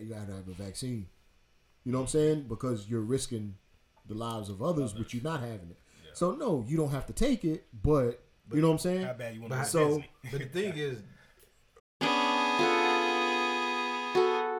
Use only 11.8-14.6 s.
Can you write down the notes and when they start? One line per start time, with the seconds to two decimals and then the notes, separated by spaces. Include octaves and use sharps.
12.01 B3 C#4 D4 G#4
12.59 F4 A4 F#5
14.15 F#4 A4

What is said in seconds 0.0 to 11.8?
You got to have a vaccine. You know what I'm saying? Because you're risking the lives of others, but you're not having it. Yeah. So no, you don't have to take it, but, you know what I'm saying? How bad you want But to so- But the thing is,